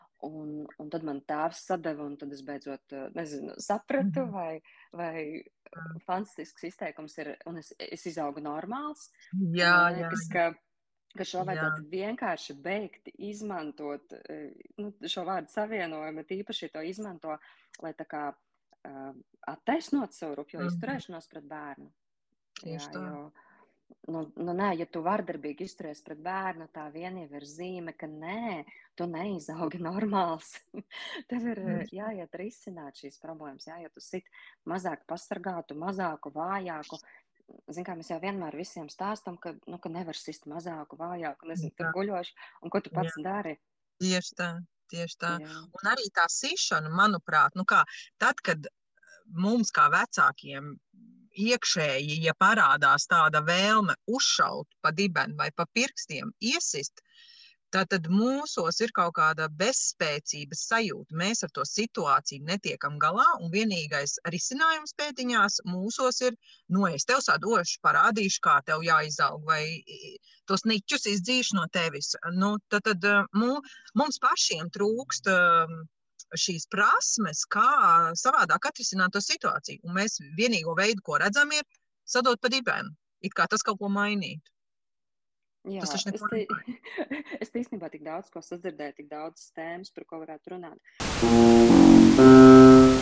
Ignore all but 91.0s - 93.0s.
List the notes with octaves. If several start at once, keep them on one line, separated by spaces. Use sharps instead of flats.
A#2
F#1
C3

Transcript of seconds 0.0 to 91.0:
Un, un tad man tēvs sadeva, un tad es beidzot nezinu, sapratu, mhm. vai, vai fantastisks izteikums ir, un es, es izaugu normāls. Jā, liekas, jā. Ka, ka šo vajadzētu jā. vienkārši beigt izmantot nu, šo vārdu savienojumu, bet īpaši to izmanto, lai tā kā uh, attaisnot savu -hmm. izturēšanos pret bērnu. Tieši Jā, tā. Jo, nu, nu, nē, ja tu vardarbīgi izturies pret bērnu, tā vien jau ir zīme, ka nē, tu neizaugi normāls. Tev ir mm. jāiet risināt šīs problēmas, jāiet uz sit mazāk pasargātu, mazāku, vājāku. Zin, kā mēs jau vienmēr visiem stāstam, ka, nu, ka nevar sist mazāku, vājāku, nezinu, tur guļošu, un ko tu pats Jā. dari. Tieši tā. Tieši tā. Jā. Un arī tā sišana, manuprāt, nu kā, tad, kad mums kā vecākiem iekšēji, ja parādās tāda vēlme uzšaut pa dibenu vai pa pirkstiem, iesist, Tātad mūsos ir kaut kāda bezspēcības sajūta. Mēs ar to situāciju netiekam galā, un vienīgais risinājums pēdiņās mūsos ir, nu, es tev sadošu, parādīšu, kā tev jāizaug, vai tos niķus izdzīšu no tevis. Nu, tad tad mums pašiem trūkst šīs prasmes, kā savādāk atrisināt to situāciju. Un mēs vienīgo veidu, ko redzam, ir sadot pa dibenu, it kā tas kaut ko mainītu. Jā, tas neko es īstenībā tik daudz ko sadzirdēju, tik daudz tēmas, par ko varētu runāt.